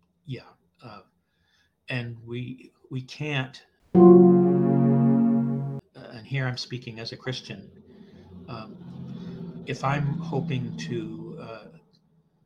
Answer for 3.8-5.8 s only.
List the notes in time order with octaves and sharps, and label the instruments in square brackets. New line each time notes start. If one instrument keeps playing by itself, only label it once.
[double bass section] C#3 A#3 [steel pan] F#3 F4 F#4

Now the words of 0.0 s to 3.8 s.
yeah, uh, and we we can't.